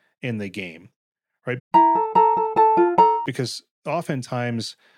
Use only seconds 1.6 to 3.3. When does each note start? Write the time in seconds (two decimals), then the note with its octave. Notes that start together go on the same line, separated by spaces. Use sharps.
1.74 E4 A#5
1.95 A4
2.15 A4 A#5
2.37 A4
2.56 A4 A5
2.77 F4
2.98 A4 A#5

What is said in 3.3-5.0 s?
Because oftentimes